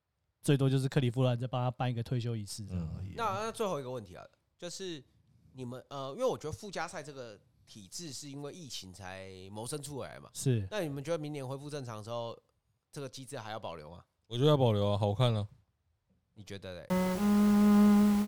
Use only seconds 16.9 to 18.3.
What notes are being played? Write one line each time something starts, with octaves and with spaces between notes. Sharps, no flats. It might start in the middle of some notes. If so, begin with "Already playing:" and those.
Already playing: F#3
G#3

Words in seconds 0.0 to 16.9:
最多就是克利夫兰再帮他办一个退休仪式这样而已。那那最后一个问题啊，就是你们呃，因为我觉得附加赛这个体制是因为疫情才萌生出来嘛，是。那你们觉得明年恢复正常的时候，这个机制还要保留吗？我觉得要保留啊，好看啊。你觉得嘞？